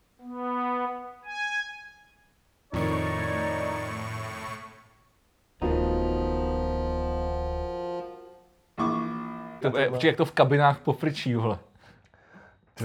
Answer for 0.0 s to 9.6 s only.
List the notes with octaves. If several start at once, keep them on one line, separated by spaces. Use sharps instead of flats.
B3
G#5
F2 A2 D#3 D#4 C#5 D5 C#6
D1 D#3 F3 B3 D#4 F4 F#4 A#4
A#1 E3 C#6 D6